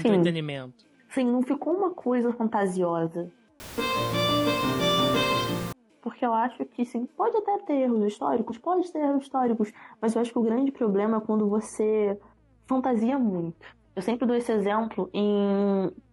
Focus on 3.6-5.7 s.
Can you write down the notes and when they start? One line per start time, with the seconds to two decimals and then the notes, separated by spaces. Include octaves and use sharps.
3.78 A#3 C5
3.96 A#2
4.12 F3 D5
4.29 D4
4.46 A#3 C5
4.63 C3
4.80 F3 D5
4.98 C3
5.14 A#3 C5
5.31 A#2
5.48 F3